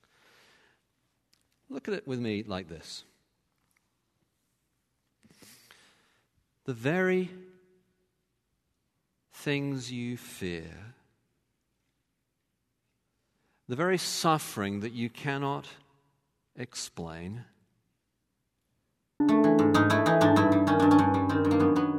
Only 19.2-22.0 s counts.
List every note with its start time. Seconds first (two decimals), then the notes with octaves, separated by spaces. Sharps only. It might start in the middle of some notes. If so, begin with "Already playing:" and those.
Already playing: C#3 D4
19.29 A3
19.44 E3
19.59 G#2
19.74 G#2 D#4
19.90 A3 E4
20.06 E3 D#4
20.21 G#2 D4
20.36 G2 E4
20.52 G3
20.67 D#3 C#4
20.80 G2 D4
20.91 C#4
20.99 G2
21.14 G3
21.29 D#3 C4
21.45 G2
21.51 A#3
21.60 F#2 B3
21.76 F#3 B3